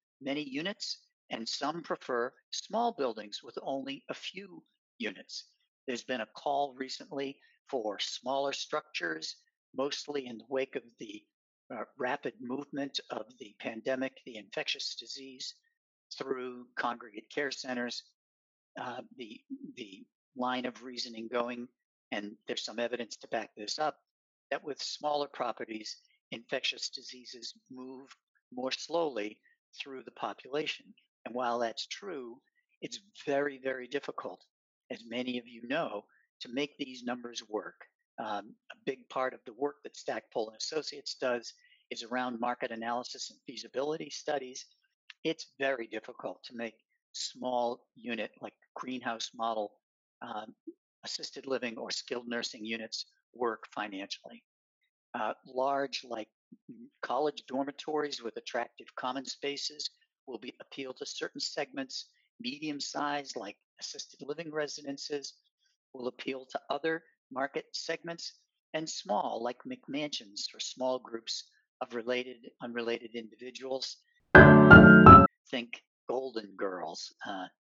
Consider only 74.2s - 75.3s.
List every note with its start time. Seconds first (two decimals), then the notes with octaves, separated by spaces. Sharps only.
74.35 F#2 D3 F#3 A3 D4 G6
74.70 F#2 D#3 F#3 A3 F6
75.06 C#3 F#3 E6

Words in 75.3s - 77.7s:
Think Golden Girls uh,